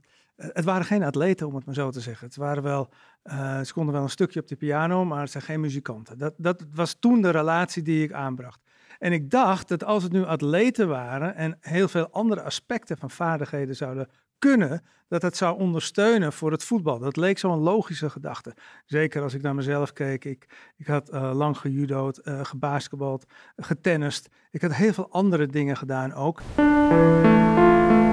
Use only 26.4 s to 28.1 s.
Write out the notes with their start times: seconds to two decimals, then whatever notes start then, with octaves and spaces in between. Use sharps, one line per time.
26.58 D4
26.91 E3
27.24 A3
27.57 F4
27.90 A3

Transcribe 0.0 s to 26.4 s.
het waren geen atleten, om het maar zo te zeggen. Het waren wel, uh, ze konden wel een stukje op de piano, maar het zijn geen muzikanten. Dat, dat was toen de relatie die ik aanbracht. En ik dacht dat als het nu atleten waren en heel veel andere aspecten van vaardigheden zouden kunnen, dat het zou ondersteunen voor het voetbal. Dat leek zo'n logische gedachte. Zeker als ik naar mezelf keek. Ik, ik had uh, lang gejudo'd, uh, gebasketbald, getennist. Ik had heel veel andere dingen gedaan ook.